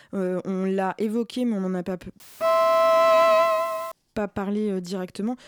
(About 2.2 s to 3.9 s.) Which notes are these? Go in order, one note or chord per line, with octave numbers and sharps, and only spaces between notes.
E5 C6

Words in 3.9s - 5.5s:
pas parlé euh, directement.